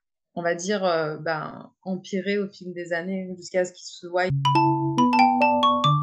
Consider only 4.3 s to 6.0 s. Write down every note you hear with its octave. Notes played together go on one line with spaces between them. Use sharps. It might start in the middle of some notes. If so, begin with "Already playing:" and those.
Already playing: C#3
B5
E4 A5
B3 B5
A5
G5
D5 A5
C#6
D3 D6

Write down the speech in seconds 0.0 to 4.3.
on va dire euh, ben, empirer au fil des années jusqu'à ce qu'il se voie